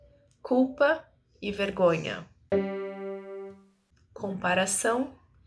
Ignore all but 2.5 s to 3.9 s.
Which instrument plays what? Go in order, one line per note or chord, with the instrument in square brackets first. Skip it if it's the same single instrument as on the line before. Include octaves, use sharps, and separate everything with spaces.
[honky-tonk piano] G3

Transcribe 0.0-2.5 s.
culpa e vergonha,